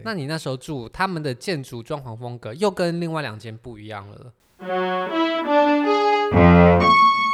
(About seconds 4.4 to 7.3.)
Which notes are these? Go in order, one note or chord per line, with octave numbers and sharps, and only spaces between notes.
F#3
E4
D4
G#4
F2
C#6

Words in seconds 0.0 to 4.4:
那你那时候住他们的建筑装潢风格又跟另外两间不一样了。